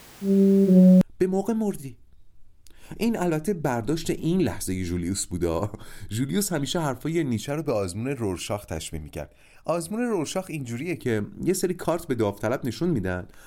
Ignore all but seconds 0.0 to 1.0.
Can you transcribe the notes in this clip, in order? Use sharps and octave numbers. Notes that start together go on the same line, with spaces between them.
G3
F#3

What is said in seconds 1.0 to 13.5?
به موقع مردی. این البته برداشت این لحظه جولیوس بودا. جولیوس همیشه حرفای نیچه رو به آزمون رورشاخ تشبیه می‌کرد. آزمون رورشاخ اینجوریه که یه سری کارت به داوطلب نشون میدن